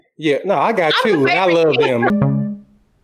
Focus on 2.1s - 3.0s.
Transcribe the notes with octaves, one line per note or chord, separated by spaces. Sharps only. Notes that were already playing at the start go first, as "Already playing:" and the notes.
Already playing: G#3 D5
C#3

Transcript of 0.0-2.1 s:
yeah. No, I got I'm two, and I love kid. them, man.